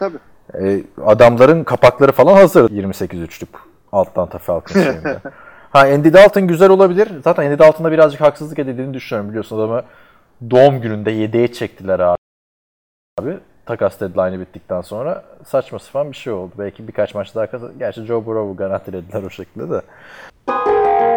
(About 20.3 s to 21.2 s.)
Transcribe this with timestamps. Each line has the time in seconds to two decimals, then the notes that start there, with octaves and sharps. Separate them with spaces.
20.48 B4 G#5 C6 D#6
20.66 G#4 A#4 G5 G#5
20.85 F5
20.99 A#3